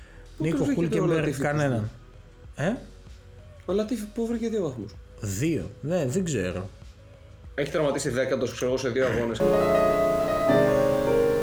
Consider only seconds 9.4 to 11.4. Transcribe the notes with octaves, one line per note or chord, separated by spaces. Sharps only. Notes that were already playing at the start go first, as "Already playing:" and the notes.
Already playing: D3 F3 G#3 C#5
D#5
E5
D#5
E5
E5
D#5
E5
C3 D#3 G#3 C4 D5
C#5
A#4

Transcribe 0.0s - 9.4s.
Νίκο βρήκε το Χούλκεμπεργκ Λατίφι; κανέναν. Ε; Ο Λατίφη πού βρήκε δύο βαθμούς; 2. Ναι, δεν ξέρω. Έχει τραυματίσει δέκατος, ξέρω εγώ, σε δύο αγώνες.